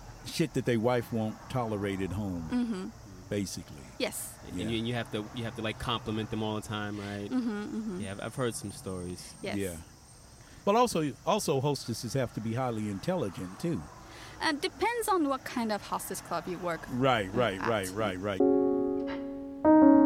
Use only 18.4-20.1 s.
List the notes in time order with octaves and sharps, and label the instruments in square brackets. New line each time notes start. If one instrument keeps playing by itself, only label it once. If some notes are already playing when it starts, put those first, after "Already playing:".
Already playing: [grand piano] C#4 F#4 G#4
D#4
C#4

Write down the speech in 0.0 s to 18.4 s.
Shit that their wife won't tolerate at home, Mm-hmm. basically. Yes. And, you, and you have to you have to like compliment them all the time, right? Mm-hmm, Yeah, I've, I've heard some stories. Yes. Yeah. But also, also hostesses have to be highly intelligent too. Uh, depends on what kind of hostess club you work. Right, right, at. right, right, right.